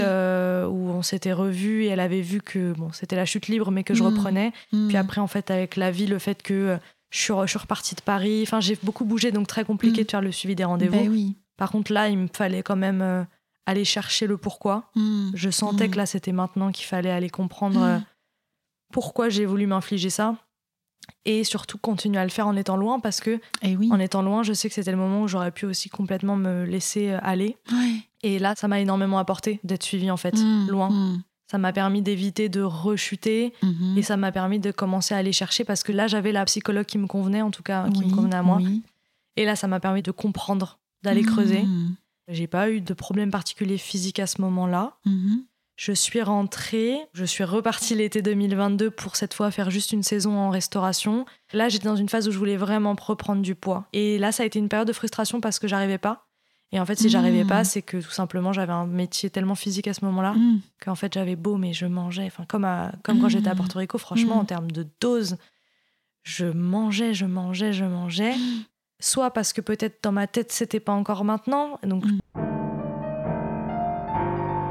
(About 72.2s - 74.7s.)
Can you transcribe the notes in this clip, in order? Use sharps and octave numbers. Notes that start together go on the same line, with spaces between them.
G1 G2 D#3 A3
D5
D#5
F1 D#2 D#3 A3
F5
A5
G1 G2 F3 A#5
A#5
A5